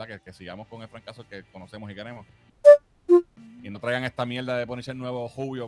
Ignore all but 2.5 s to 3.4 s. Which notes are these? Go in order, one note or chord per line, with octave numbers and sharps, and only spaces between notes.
D5
F4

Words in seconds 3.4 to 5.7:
Y no traigan esta mierda de Punisher nuevo Julio